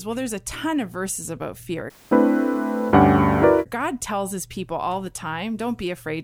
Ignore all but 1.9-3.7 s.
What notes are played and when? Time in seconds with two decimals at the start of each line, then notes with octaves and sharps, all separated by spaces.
2.11 A3 C4 D4 E4 B4
2.93 D2 G2 C#4 G4 F#5
3.42 E4 F#4 A#4 B4 D5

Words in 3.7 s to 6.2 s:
God tells His people all the time, "Don't be afraid.